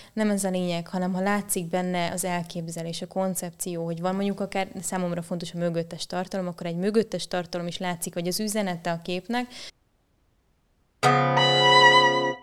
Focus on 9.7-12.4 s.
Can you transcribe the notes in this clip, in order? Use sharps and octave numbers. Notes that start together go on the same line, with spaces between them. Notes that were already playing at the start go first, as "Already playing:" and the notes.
C#3 F3 B3
B5